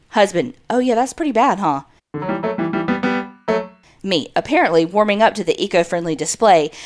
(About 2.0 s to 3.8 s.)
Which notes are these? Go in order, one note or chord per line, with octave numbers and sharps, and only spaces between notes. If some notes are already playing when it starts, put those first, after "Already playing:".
D3
F#3
E3 G3
F#3 A3
E3 G3
E3 G3
G3 B3
G3 B3
F#3 A3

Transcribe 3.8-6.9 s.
Me, apparently warming up to the eco friendly display.